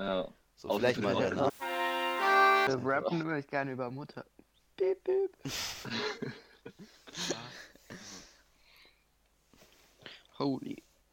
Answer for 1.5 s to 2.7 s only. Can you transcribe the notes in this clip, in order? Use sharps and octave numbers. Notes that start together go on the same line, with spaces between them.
C4 F4 A#5
A3 D4 G4